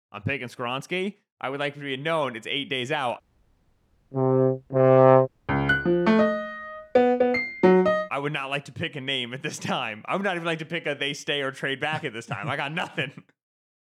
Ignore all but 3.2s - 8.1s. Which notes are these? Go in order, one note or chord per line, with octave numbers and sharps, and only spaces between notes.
C3
C3
C#2
F#6
F3
A3
D#5
B3
B3
C7
F#3
D#5